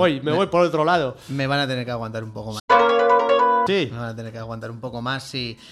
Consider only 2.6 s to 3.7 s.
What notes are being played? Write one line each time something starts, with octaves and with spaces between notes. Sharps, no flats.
A#3 C#4 F4 B4
A#4
C#5
B4
B4
A#4
C#5
B4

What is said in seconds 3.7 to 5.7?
Sí. Me van a tener que aguantar un poco más, sí.